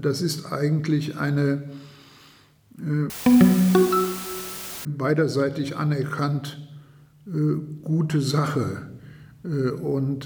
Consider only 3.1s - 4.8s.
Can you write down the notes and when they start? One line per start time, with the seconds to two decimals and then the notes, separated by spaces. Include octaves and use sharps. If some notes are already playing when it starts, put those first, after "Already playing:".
3.26 B3
3.41 F#3
3.75 F#4
3.92 E6